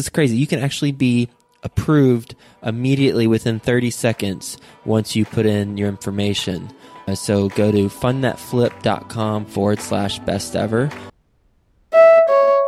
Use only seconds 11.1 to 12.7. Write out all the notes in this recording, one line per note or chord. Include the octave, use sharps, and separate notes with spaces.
E5
C#5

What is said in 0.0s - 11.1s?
is crazy, you can actually be approved immediately within 30 seconds once you put in your information. Uh, so go to fundthatflip.com forward slash best ever